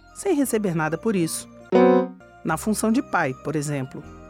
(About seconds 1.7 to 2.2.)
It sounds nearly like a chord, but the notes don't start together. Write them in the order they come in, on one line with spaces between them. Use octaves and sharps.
F#3 B3 C4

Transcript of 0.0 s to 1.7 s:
sem receber nada por isso,